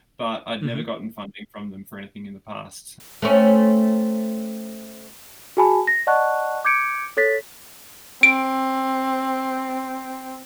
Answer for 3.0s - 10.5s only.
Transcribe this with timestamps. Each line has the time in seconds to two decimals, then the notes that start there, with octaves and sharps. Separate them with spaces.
3.22 A3 C4 C#4
5.57 F#4 G#4 G#5 A5 B5
5.87 A#6
6.07 D5 D#5 F#5 A5 C#6 F#6
6.65 D6 G6 G#6 C#7 D7
7.17 A4 C#5 A6 B6
8.23 C4 D7